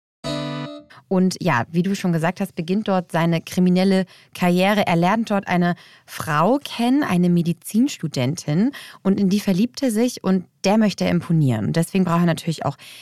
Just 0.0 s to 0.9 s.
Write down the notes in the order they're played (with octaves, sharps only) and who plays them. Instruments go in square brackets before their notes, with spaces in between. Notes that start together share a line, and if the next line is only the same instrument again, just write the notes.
[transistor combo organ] D3 B3 [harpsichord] D4 D#5 E5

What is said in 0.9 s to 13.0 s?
Und ja, wie du schon gesagt hast, beginnt dort seine kriminelle Karriere. Er lernt dort eine Frau kennen, eine Medizinstudentin. Und in die verliebt er sich und der möchte er imponieren. Deswegen braucht er natürlich auch